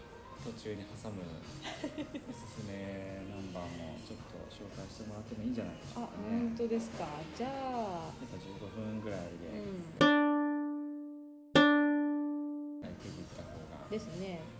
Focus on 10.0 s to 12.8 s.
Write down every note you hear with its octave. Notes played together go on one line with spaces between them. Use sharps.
D4
D4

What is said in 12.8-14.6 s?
やり区切った方が、ですね。